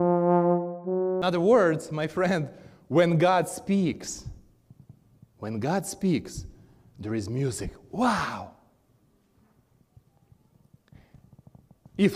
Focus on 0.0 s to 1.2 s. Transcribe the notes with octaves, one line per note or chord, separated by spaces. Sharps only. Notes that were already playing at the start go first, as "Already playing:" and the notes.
Already playing: F3
F#3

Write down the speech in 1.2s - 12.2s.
other words, my friend, when God speaks, when God speaks, there is music. Wow! If